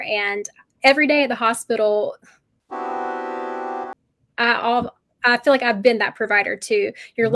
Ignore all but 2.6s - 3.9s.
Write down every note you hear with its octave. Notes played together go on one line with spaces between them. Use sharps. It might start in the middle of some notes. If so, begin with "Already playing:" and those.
B3 C4 D4 E4 F#4 G4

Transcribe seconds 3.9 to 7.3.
I, all, I feel like I've been that provider too. Your mm-hmm.